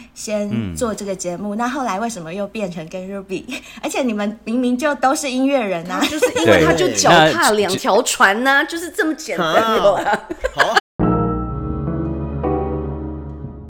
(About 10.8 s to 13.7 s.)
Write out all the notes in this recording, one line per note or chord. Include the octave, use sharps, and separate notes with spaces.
A#1 D#3 G#3 A#3 E6
D2 C#3
E3
D#4 F#4 G4 B4